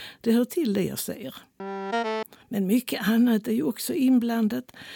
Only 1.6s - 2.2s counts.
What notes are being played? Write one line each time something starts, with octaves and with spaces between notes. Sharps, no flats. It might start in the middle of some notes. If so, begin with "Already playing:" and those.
Already playing: G3
A#3
A3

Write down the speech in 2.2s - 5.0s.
Men mycket annat är ju också inblandat.